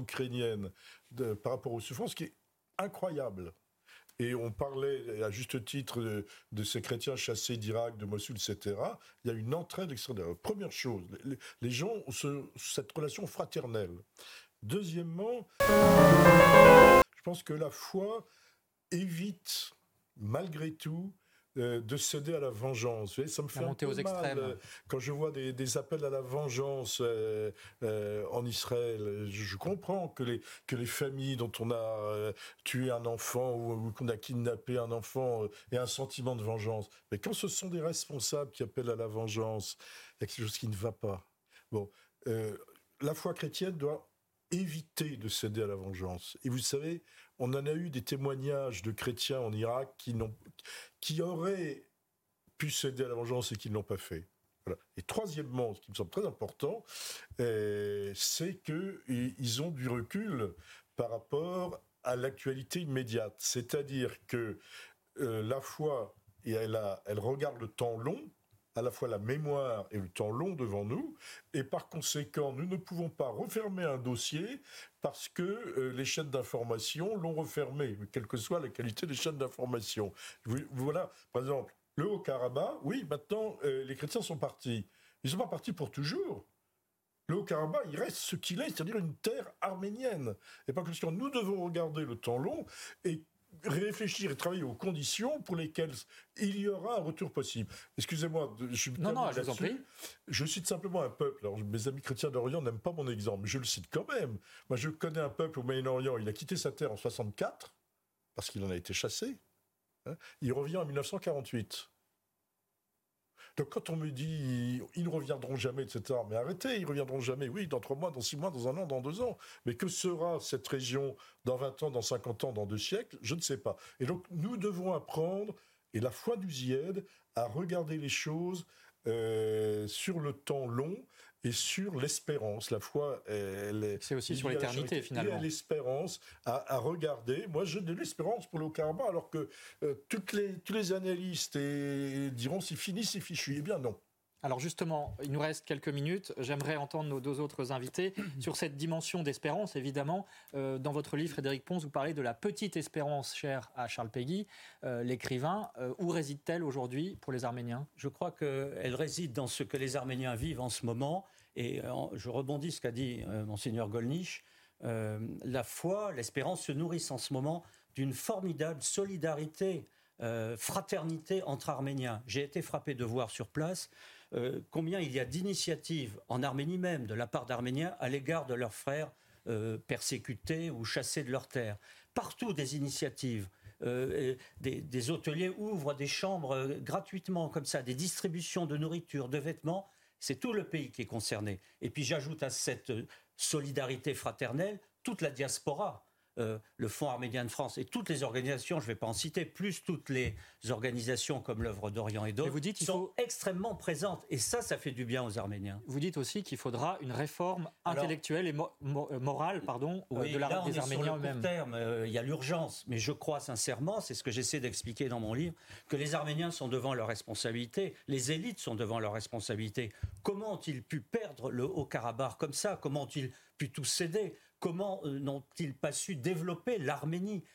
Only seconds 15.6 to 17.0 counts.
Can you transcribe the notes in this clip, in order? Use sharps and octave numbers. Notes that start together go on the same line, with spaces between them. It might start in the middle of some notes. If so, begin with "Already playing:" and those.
Already playing: C#5
G#3
F2
D3 D5
F3
E3 C5
E3 C#5
G#3 C5
C4 B4
F4 C5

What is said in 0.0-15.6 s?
ukrainienne par rapport aux souffrances qui est incroyable. Et on parlait à juste titre de, ces chrétiens chassés d'Irak, de Mossoul, etc. Il y a une entraide extraordinaire. Première chose, les, gens ont cette relation fraternelle. Deuxièmement,